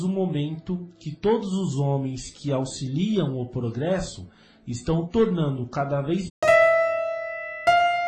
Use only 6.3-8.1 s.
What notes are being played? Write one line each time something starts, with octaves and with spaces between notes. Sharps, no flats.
D#5
E5
F5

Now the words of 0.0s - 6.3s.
o momento que todos os homens que auxiliam o progresso estão tornando cada vez